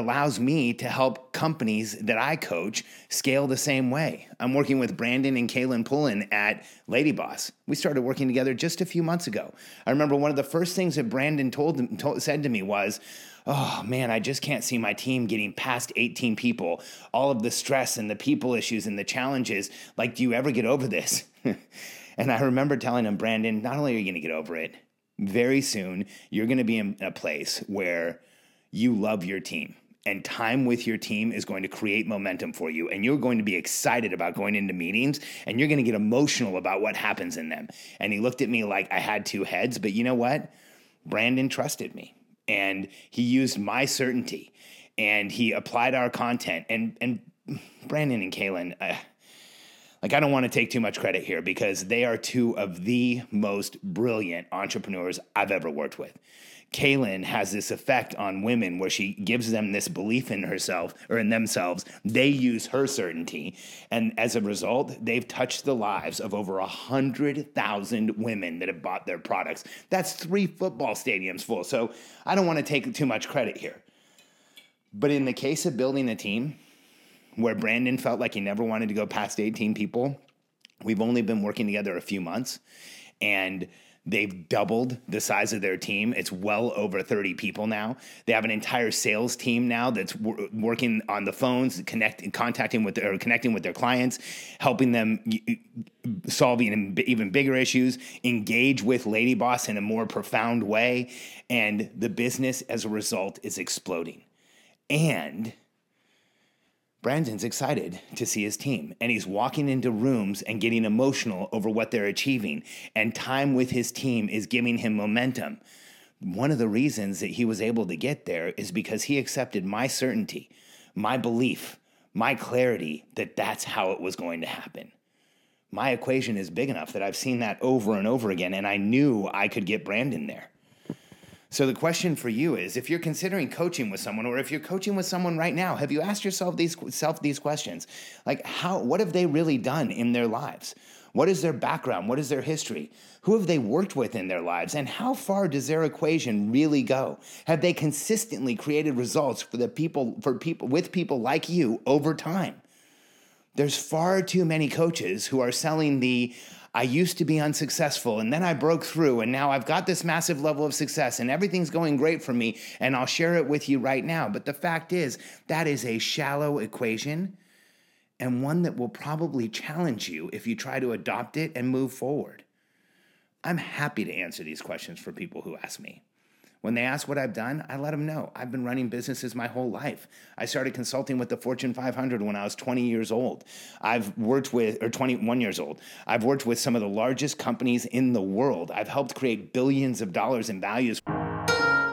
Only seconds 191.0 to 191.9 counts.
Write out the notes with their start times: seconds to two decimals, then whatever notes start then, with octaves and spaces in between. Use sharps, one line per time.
191.07 G#1 E2 G#2
191.48 A#4 B4
191.59 F#1 C#3 F6